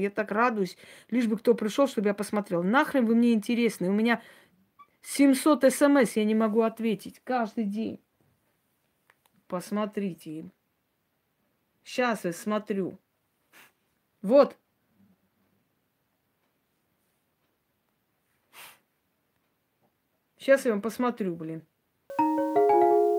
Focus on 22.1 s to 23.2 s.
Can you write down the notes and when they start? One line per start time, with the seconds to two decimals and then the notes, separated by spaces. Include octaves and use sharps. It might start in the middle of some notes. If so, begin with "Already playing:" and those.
Already playing: C#5
22.19 D#4 A#5
22.38 C#5
22.55 G#4 F5
22.69 F4 G#5
22.82 F5
22.91 G#4